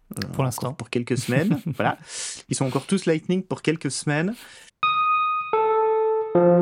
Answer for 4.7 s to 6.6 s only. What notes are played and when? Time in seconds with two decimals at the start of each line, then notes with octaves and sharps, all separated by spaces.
4.83 D#6
5.53 A4
6.35 F3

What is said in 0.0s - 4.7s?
pour l'instant. Pour quelques semaines. voilà. Ils sont encore tous Lightning pour quelques semaines.